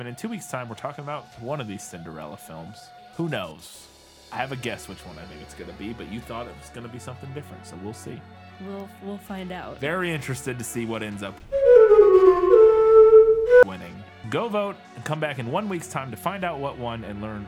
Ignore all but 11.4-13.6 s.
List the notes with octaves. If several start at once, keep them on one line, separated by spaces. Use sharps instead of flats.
C#5
B4
A4
G#4
F#4
F#4
F4
F#4
B4
A4
B4